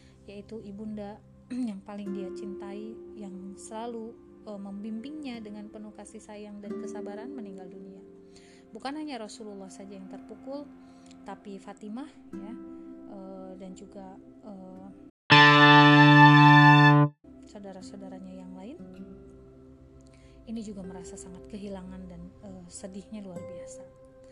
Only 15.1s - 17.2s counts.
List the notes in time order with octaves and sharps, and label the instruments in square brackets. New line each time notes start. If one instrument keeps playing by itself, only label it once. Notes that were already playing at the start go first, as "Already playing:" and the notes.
[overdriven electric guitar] D3 [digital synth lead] A5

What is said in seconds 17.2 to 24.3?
saudara-saudaranya yang lain ini juga merasa sangat kehilangan dan uh, sedihnya luar biasa.